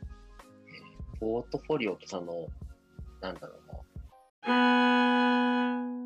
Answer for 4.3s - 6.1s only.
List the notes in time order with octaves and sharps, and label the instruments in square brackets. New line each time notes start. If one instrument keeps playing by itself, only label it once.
[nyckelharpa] B3 G#5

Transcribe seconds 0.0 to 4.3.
えー、ポートフォリオってその、なんだろうな、